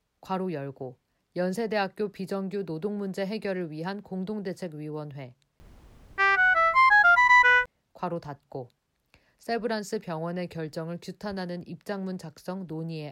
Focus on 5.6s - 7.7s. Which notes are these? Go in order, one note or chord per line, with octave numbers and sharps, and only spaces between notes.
G4
F#5
E5
C6
G#5
F5
B5
B5
B4